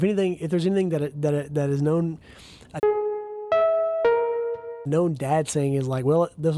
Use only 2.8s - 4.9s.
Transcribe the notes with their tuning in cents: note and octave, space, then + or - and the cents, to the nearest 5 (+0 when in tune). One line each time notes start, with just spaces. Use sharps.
G#4 +20
E5 -15
A#4 +10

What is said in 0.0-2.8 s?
anything, if there's anything that that that is known, a